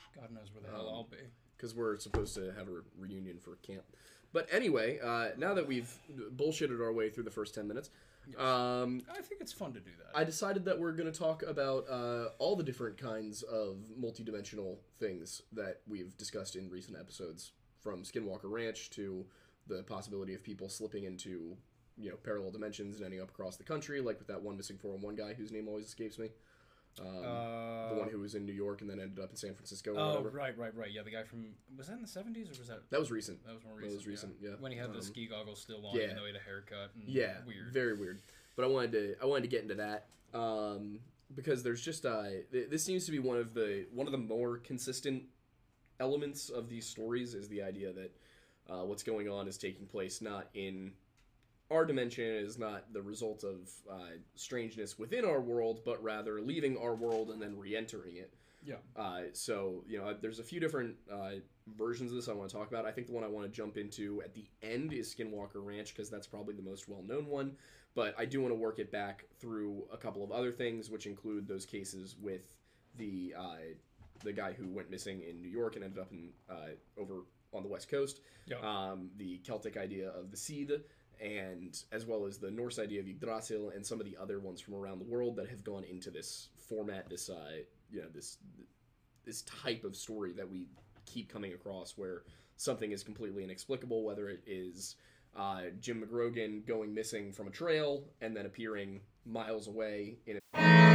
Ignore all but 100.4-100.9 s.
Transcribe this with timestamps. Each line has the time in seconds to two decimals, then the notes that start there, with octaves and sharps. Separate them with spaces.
100.56 C#3 E3 A3 D#4